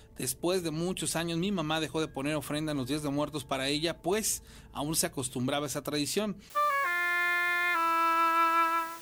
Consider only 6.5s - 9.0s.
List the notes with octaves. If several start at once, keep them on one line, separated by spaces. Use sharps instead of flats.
D5
C#5
F4
E4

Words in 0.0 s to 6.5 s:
Después de muchos años mi mamá dejó de poner ofrenda en los días de muertos para ella, pues aún se acostumbraba a esa tradición.